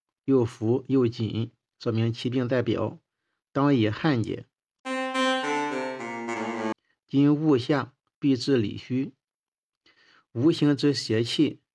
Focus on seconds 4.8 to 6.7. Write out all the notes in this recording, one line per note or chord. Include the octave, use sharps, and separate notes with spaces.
C4
C4
D3
C3
A#2
A#2
A2
A#2
A2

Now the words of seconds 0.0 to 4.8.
又浮又紧，说明其病在表，当以汗解。